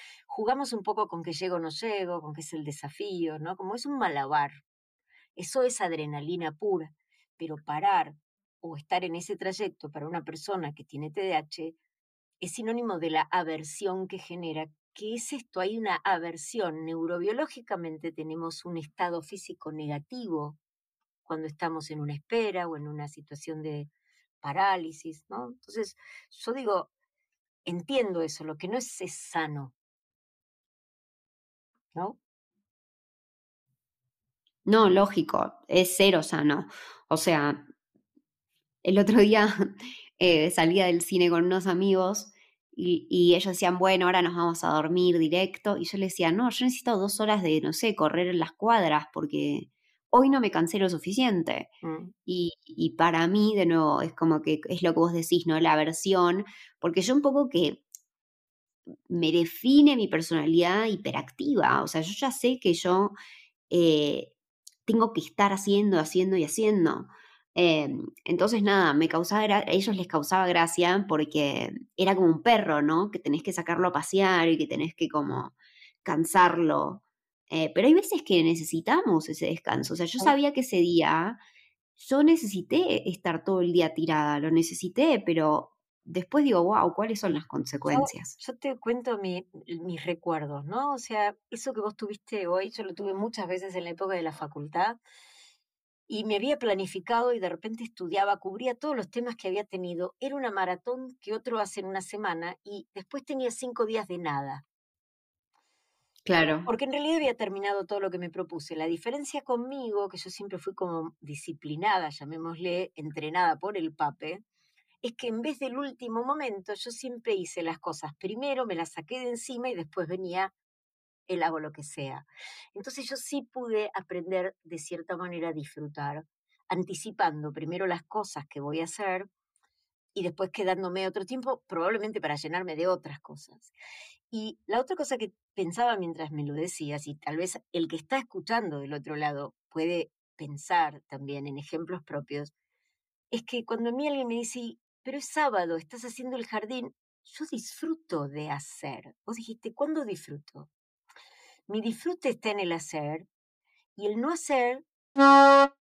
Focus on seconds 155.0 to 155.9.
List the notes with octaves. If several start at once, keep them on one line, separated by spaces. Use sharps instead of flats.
C#4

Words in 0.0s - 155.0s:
jugamos un poco con que llego o no llego, con que es el desafío, ¿no? Como es un malabar. Eso es adrenalina pura, pero parar o estar en ese trayecto para una persona que tiene TDAH es sinónimo de la aversión que genera que es esto, hay una aversión. Neurobiológicamente tenemos un estado físico negativo cuando estamos en una espera o en una situación de parálisis, ¿no? Entonces, yo digo, entiendo eso, lo que no es, es sano, ¿no? No, lógico, es cero sano. O sea, el otro día eh, salía del cine con unos amigos y, ellos decían, bueno, ahora nos vamos a dormir directo. Y yo les decía, no, yo necesito dos horas de, no sé, correr en las cuadras porque hoy no me cansé lo suficiente. Mm. Y, y, para mí, de nuevo, es como que es lo que vos decís, ¿no? La versión, porque yo un poco que me define mi personalidad hiperactiva. O sea, yo ya sé que yo eh, tengo que estar haciendo, haciendo y haciendo. Em, entonces, nada, me causaba a ellos les causaba gracia porque era como un perro, ¿no? Que tenés que sacarlo a pasear y que tenés que como cansarlo. Eh, pero hay veces que necesitamos ese descanso. O sea, yo sabía que ese día yo necesité estar todo el día tirada, lo necesité, pero después digo, wow, ¿cuáles son las consecuencias? Yo, te cuento mis recuerdos, ¿no? O sea, eso que vos tuviste hoy, yo lo tuve muchas veces en la época de la facultad y me había planificado y de repente estudiaba, cubría todos los temas que había tenido. Era una maratón que otro hace en una semana y después tenía cinco días de nada. Claro. Porque en realidad había terminado todo lo que me propuse. La diferencia conmigo, que yo siempre fui como disciplinada, llamémosle, entrenada por el pape, es que en vez del último momento yo siempre hice las cosas primero, me las saqué de encima y después venía el hago lo que sea. Entonces yo sí pude aprender de cierta manera a disfrutar, anticipando primero las cosas que voy a hacer y después quedándome otro tiempo probablemente para llenarme de otras cosas. Y la otra cosa que pensaba mientras me lo decías, y tal vez el que está escuchando del otro lado puede pensar también en ejemplos propios, es que cuando a mí alguien me dice, pero es sábado, estás haciendo el jardín, yo disfruto de hacer. Vos dijiste, ¿cuándo disfruto? Mi disfrute está en el hacer y el no hacer